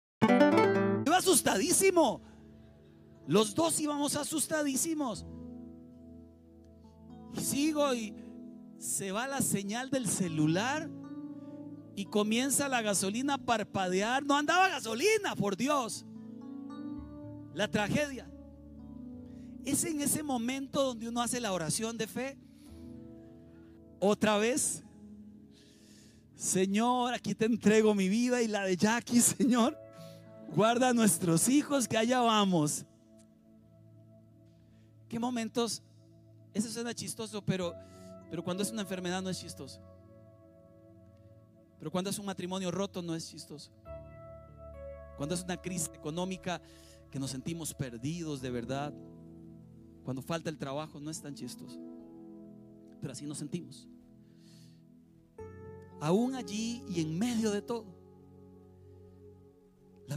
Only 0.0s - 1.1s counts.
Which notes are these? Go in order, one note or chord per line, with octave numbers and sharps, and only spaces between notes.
A3
G3 B3
D4
A2 E4
A4
G4
G3